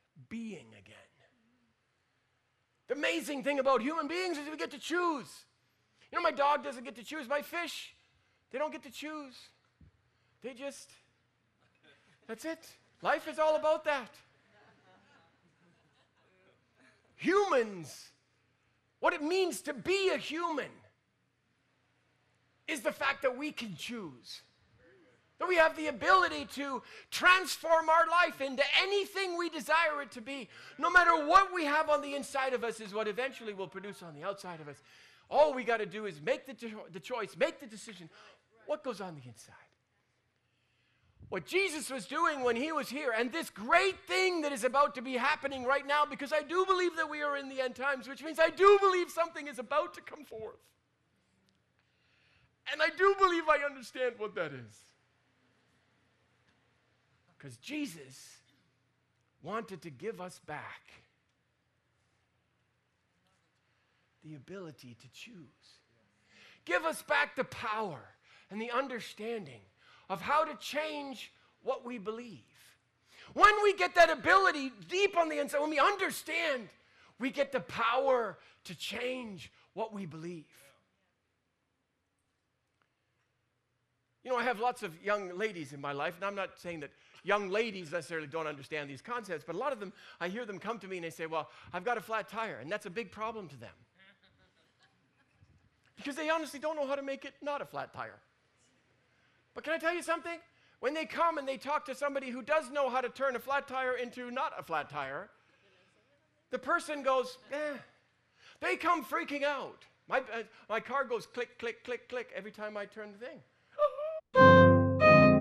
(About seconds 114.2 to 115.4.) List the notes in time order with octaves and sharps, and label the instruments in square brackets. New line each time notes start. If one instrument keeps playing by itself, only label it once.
[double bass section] G2 D3 F3 C4 [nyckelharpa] C5
[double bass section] F2 D3 G#3 C4 [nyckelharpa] D#5